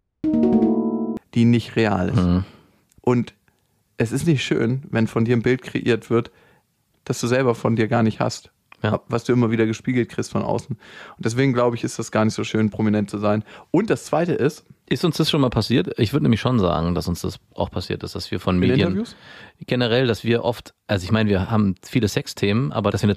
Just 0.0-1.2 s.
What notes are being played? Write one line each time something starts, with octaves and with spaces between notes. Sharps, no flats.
D#4
A#3
F#4
A3
E4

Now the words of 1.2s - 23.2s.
die nicht real ist. Und es ist nicht schön, wenn von dir ein Bild kreiert wird, das du selber von dir gar nicht hast. Ja. Was du immer wieder gespiegelt kriegst von außen. Und deswegen glaube ich, ist das gar nicht so schön, prominent zu sein. Und das zweite ist, Ist uns das schon mal passiert? Ich würde nämlich schon sagen, dass uns das auch passiert ist, dass wir von Medien Interviews? generell, dass wir oft, also ich meine, wir haben viele Sexthemen, aber dass wir eine